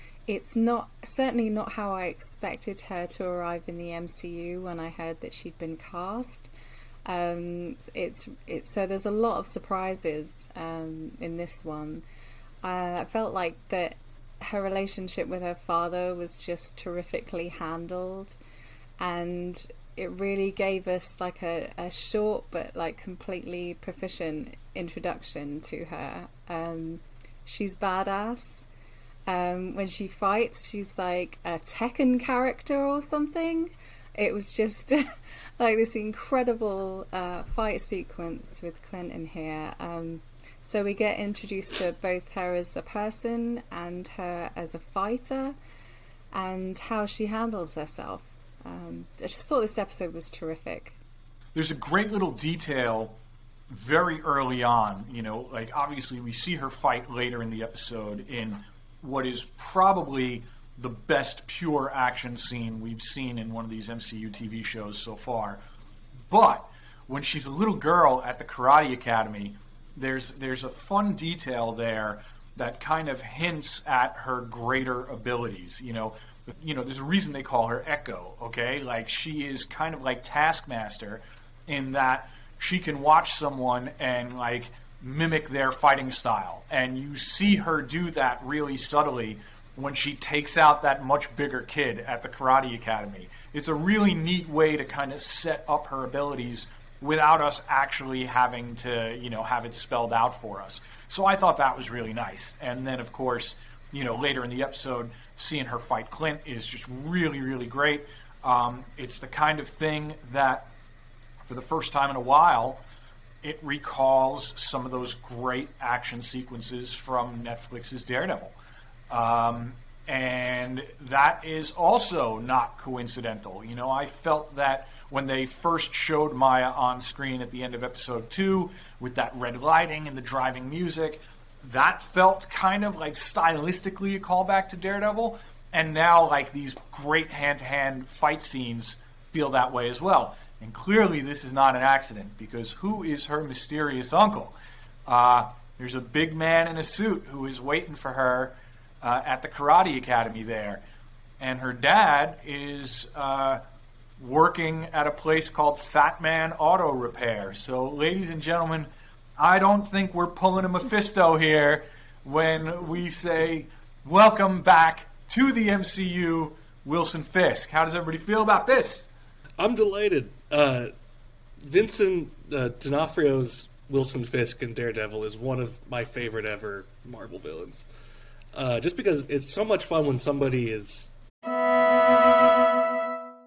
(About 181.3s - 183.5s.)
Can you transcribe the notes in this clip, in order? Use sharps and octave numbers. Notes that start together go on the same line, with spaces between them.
B3 E5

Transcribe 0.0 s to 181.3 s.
It's not certainly not how I expected her to arrive in the MCU when I heard that she'd been cast. Um, it's it's so there's a lot of surprises um, in this one. Uh, I felt like that her relationship with her father was just terrifically handled, and it really gave us like a, a short but like completely proficient introduction to her. Um, she's badass. Um, when she fights, she's like a Tekken character or something. It was just like this incredible uh, fight sequence with Clinton here. Um, so we get introduced to both her as a person and her as a fighter and how she handles herself. Um, I just thought this episode was terrific. There's a great little detail very early on. You know, like obviously we see her fight later in the episode in what is probably the best pure action scene we've seen in one of these MCU TV shows so far. But when she's a little girl at the Karate Academy, there's there's a fun detail there that kind of hints at her greater abilities. You know, you know, there's a reason they call her Echo. Okay, like she is kind of like Taskmaster in that she can watch someone and like mimic their fighting style, and you see her do that really subtly when she takes out that much bigger kid at the Karate Academy. It's a really neat way to kind of set up her abilities without us actually having to, you know, have it spelled out for us. So I thought that was really nice. And then, of course, you know, later in the episode, seeing her fight Clint is just really, really great. Um, it's the kind of thing that, for the first time in a while, it recalls some of those great action sequences from Netflix's Daredevil. Um, and that is also not coincidental. You know, I felt that when they first showed Maya on screen at the end of episode two with that red lighting and the driving music, that felt kind of like stylistically a callback to Daredevil. And now, like these great hand to hand fight scenes feel that way as well. And clearly, this is not an accident because who is her mysterious uncle? Uh, there's a big man in a suit who is waiting for her uh, at the karate academy there, and her dad is uh, working at a place called Fat Man Auto Repair. So, ladies and gentlemen, I don't think we're pulling a Mephisto here when we say welcome back to the MCU, Wilson Fisk. How does everybody feel about this? I'm delighted. Uh, Vincent uh, D'Onofrio's Wilson Fisk in Daredevil is one of my favorite ever Marvel villains. Uh, just because it's so much fun when somebody is